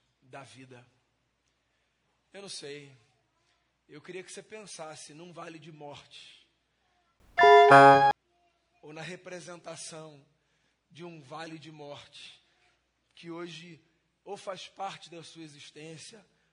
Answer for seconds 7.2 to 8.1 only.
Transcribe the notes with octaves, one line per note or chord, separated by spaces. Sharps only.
G#4 F5 B5 A6
C#3 G#5